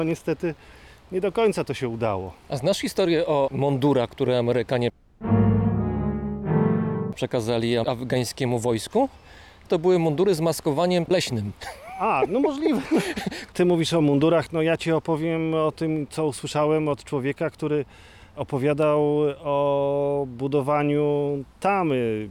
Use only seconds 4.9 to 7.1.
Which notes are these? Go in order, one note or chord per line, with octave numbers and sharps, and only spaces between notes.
A#1 G#2 E3 F#3 A3 A#3
D2 G#3
G#2 B2 D#3 F3 G3 A3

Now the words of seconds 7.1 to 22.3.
przekazali afgańskiemu wojsku? To były mundury z maskowaniem leśnym. A, no możliwe. Ty mówisz o mundurach, no ja ci opowiem o tym, co usłyszałem od człowieka, który opowiadał o budowaniu tamy